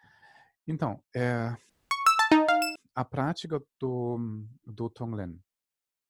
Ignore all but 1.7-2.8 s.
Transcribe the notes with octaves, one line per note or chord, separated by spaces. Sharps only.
C#6
E6
A5
D#4
F5
E7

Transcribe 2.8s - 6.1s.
a prática do do Tonglen